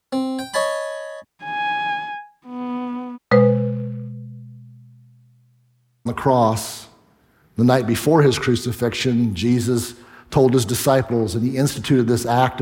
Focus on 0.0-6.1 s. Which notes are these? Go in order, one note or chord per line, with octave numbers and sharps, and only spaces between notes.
C4
G5
C#5 D#5 G#5 A5 B5
G#5
B3
B2 G#3 B4 C5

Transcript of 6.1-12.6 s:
the cross. The night before his crucifixion, Jesus told his disciples, and he instituted this act